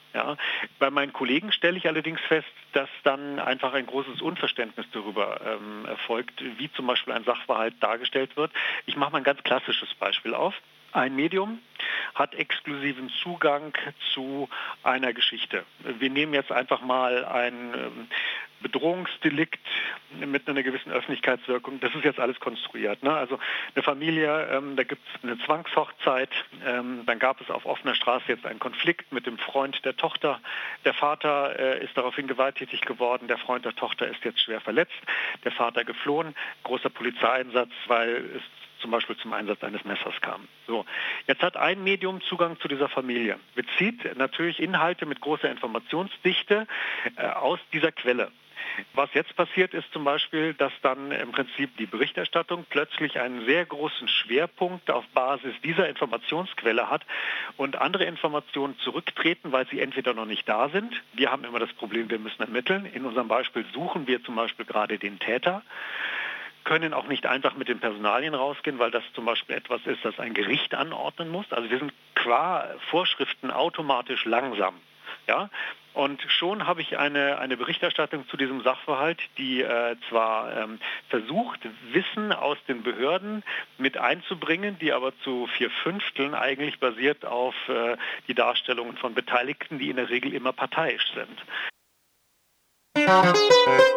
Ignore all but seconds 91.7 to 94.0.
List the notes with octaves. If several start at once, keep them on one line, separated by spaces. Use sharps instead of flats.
D4
F#3
F3
G#4
B4
C3
C5